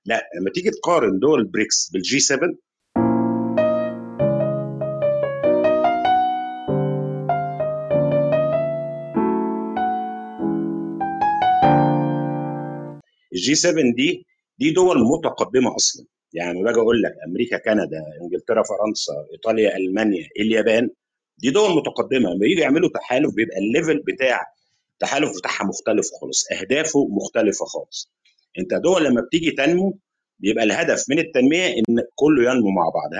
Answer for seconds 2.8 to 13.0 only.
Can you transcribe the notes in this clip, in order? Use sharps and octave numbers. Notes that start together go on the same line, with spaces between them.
A#2 F3 A#3 C#4 E4
D#5
C#3 E3 G#3 D5
D#5
D#5
D5
C#5
F#3 B3 D#4 D5
D#5
F5
F#5
D3 G3 C4
F5
D#5
D3 F3 A#3 C#4 D5
D5
D#5
E5
F#3 A3 C#4 E4
F#5
E3 G#3 C#4 E4
G5
G#5
F#5
D3 F3 A#3 D4 G5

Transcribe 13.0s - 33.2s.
الجي 7 دي دي دول متقدمة أصلا. يعني باجي أقول لك أمريكا كندا إنجلترا فرنسا إيطاليا ألمانيا اليابان دي دول متقدمة. لما يجي يعملوا تحالف بيبقى ال level بتاع التحالف بتاعها مختلف خالص أهدافه مختلفة خالص. أنت دول لما بتيجي تنمو بيبقى الهدف من التنمية إن كله ينمو مع بعض.